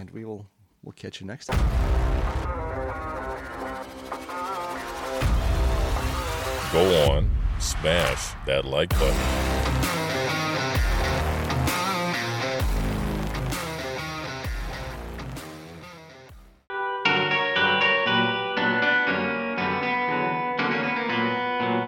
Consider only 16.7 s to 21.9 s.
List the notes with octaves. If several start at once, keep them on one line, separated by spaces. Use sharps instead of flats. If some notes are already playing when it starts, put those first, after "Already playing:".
Already playing: G4 B4
G2 D3 F#3 F#4 A#4
A#4 C#5
G2 D3 F#3 G4 B4
A#4 C#5
A#2 F#3 G4 B4
A#2 F#3 B3 D4
B3 D4
F#2 D3 G3 A#3 C#4
F#2 D3 G3 B3
B3
E2 D3 F#3
E2 D3 F#3 A#3 C#4
A#3 C#4
B3
A#3
A#2 F#3 B3
A#2 F#3